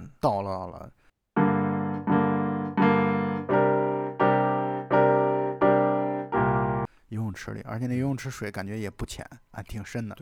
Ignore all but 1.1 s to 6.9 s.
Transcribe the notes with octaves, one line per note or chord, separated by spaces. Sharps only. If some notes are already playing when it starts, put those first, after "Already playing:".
G2 D3 A#3
G2 D3 A#3
G2 D3 A#3
C3 G3 D4 G4 A#4
C3 G3 D4 G4 A#4
C3 G3 D4 G4 A#4
C3 G3 D4 G4 A#4
C2 A#2 A#3 G4 A#4